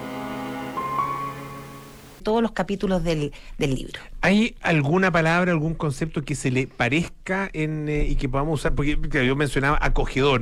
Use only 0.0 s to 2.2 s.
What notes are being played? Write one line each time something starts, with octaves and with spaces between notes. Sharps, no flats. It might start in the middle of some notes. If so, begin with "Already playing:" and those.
Already playing: C3 E3 G#3 B3
C#3 F3 A3 C6
C#6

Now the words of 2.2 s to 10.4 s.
todos los capítulos del, del libro. ¿Hay alguna palabra, algún concepto que se le parezca en, eh, y que podamos usar? Porque yo mencionaba acogedor,